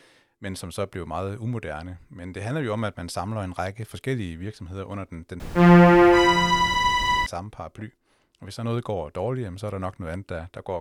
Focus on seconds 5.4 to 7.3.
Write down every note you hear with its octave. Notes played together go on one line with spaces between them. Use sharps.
F3
B5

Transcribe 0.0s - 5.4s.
Men som så blev meget umoderne. Men det handler jo om, at man samler en række forskellige virksomheder under den, den